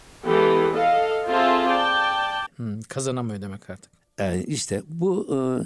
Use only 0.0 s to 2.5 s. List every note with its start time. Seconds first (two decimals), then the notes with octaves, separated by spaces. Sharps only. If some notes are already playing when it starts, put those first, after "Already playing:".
0.25 E3 G#3 B3 G4 A4
0.72 A4 D#5 F5
1.28 C4 F4 G#4 A4 E5 A5
1.69 D5 G5 A5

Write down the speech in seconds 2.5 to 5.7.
Hı, kazanamıyor demek artık. Yani işte bu e,